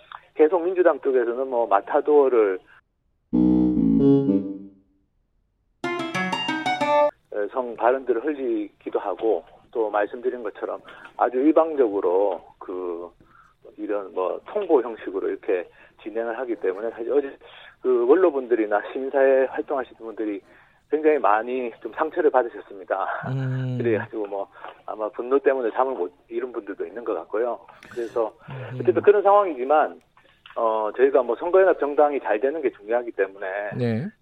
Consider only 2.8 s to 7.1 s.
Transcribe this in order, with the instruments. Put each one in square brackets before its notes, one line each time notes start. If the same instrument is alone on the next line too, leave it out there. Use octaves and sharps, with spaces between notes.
[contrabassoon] B1
A1
C#3
G2
[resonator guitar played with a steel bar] F4
E4
F#3
A#5
D#4
F#5
D4